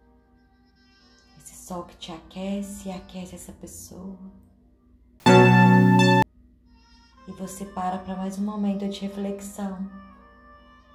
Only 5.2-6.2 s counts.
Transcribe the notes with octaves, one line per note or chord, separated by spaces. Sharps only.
B2 F#3 C#4 A5
A5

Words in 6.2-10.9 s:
E você para para mais um momento de reflexão.